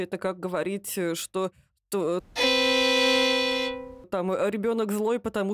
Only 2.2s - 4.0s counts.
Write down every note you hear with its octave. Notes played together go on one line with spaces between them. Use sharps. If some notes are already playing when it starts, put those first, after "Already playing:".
C4 B4